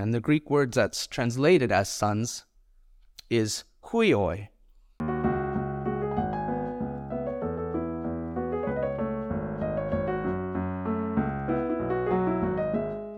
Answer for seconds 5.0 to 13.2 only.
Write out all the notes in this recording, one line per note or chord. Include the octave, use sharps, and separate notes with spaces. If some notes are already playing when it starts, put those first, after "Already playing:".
Already playing: D#2
F#4
C#2 F#4
C#2
G#3 F#4
G#4
G#5
G#1 F#5
G#5
B3
C#2
B3 E5
C#5
E2 A4
A4
B3 E4
E2
B3 F#4
G#4
C#5
C#2 B4
D#5
C#5
A3 C#5
G#1
G#1 D#5
C#5
G#1 C#5
F#4
F#2
F#2
A3
C#2
B3 E4
E4
B1
F#4
G#4
F#3 F#4
E4
G#1 F#4
D#5
G#3 E5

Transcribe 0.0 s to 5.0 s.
And the Greek word that's translated as sons is huioi.